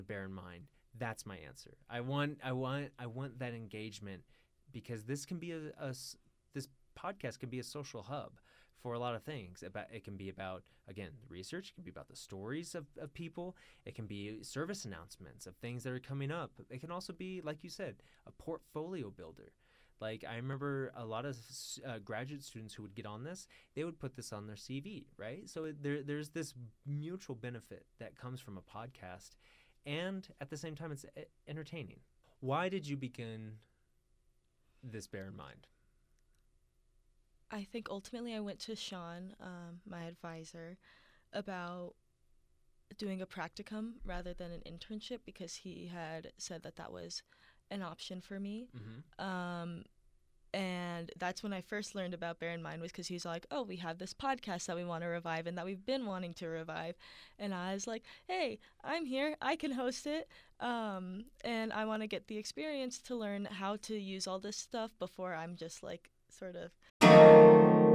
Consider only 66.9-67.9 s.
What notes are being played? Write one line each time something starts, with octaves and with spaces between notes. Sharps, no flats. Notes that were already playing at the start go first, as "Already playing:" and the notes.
D#3 F3 F#3 A3 A#3 C4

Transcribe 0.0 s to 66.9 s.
Bear in Mind? That's my answer. I want I want I want that engagement because this can be a this podcast can be a social hub for a lot of things. About it can be about again research, it can be about the stories of, of people, it can be service announcements of things that are coming up. It can also be, like you said, a portfolio builder. Like I remember a lot of uh, graduate students who would get on this, they would put this on their CV, right? So there, there's this mutual benefit that comes from a podcast, and at the same time, it's e- entertaining. Why did you begin this? Bear in mind. I think ultimately I went to Sean, um, my advisor, about doing a practicum rather than an internship because he had said that that was an option for me. Mm-hmm. Um, and that's when I first learned about Bear in Mind was because he's like, oh, we have this podcast that we want to revive and that we've been wanting to revive. And I was like, hey, I'm here. I can host it. Um, and I want to get the experience to learn how to use all this stuff before I'm just like sort of